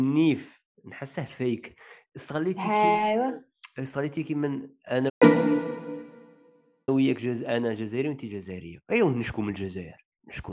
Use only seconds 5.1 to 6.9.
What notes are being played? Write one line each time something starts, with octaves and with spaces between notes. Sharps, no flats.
E3 A#3 D4 A#4 B4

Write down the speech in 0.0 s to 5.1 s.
النيف نحسه فيك استغليتي ايوا استغليتي كيما أنا